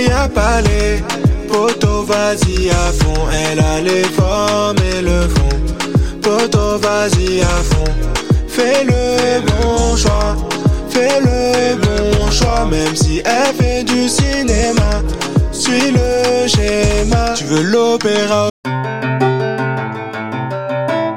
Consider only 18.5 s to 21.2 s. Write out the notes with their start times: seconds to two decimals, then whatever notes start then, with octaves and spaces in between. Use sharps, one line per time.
18.65 C3
18.84 A3
19.02 C3
19.20 C3 G4
19.40 A3
19.58 C3
19.77 A2
19.95 A3
20.13 A2
20.32 C3
20.51 G3
20.69 C3
20.88 A2 E4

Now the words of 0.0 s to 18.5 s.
y'a pas les Poto, vas-y à fond. Elle a les formes et le fond. Poto, vas-y à fond. Fais le bon choix. Fais le bon choix. Même si elle fait du cinéma. Suis le schéma. Tu veux l'opéra